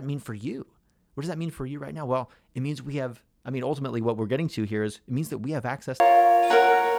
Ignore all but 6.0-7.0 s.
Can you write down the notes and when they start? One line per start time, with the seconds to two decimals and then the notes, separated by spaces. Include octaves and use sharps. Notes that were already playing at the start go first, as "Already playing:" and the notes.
Already playing: F4 A#4 C#5
6.50 A#4 C#5 F#5 A#5